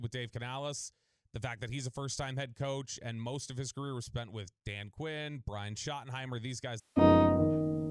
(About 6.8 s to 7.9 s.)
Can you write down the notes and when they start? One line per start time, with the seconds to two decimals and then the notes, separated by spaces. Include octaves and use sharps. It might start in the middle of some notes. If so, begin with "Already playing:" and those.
6.97 F#1 F#2 F3 G#3 B3 D#4
7.38 D#3 A#3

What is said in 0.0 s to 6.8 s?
with Dave Canales, the fact that he's a first-time head coach, and most of his career was spent with Dan Quinn, Brian Schottenheimer, these guys.